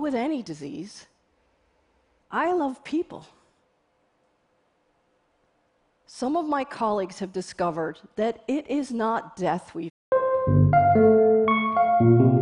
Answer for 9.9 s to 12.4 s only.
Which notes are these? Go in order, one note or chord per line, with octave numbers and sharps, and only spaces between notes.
C5
G1
F5
A3
C#6
F5
A#2
C3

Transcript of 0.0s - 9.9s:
with any disease. I love people. Some of my colleagues have discovered that it is not death we